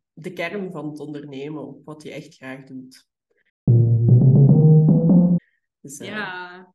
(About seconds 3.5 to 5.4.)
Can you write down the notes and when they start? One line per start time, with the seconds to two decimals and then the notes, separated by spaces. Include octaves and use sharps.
3.68 A#2
4.09 B2
4.21 C3
4.35 C#3
4.49 D#3
4.89 E3
5.09 F3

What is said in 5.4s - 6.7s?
Dus, ja.